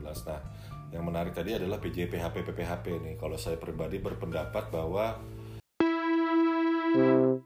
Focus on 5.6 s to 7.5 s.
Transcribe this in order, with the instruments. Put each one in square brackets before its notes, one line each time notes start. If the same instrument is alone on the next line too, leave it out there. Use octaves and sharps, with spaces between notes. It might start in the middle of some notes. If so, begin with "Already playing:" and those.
[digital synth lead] E4
[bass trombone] C3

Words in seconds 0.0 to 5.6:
Nah, yang menarik tadi adalah PJPHP PPHP nih. Kalau saya pribadi berpendapat bahwa